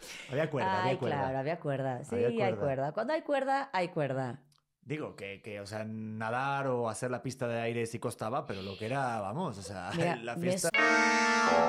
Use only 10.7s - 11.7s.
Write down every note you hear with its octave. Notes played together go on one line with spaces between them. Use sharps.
A3 A#3 D#4 C#5
E2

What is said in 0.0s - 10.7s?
Había cuerda, Ay, había cuerda. claro, había cuerda. Sí, Había hay cuerda. cuerda. Cuando hay cuerda, hay cuerda. Digo, que, que, o sea, nadar o hacer la pista de aire sí costaba, pero lo que era, vamos, o sea, Mira, la me fiesta...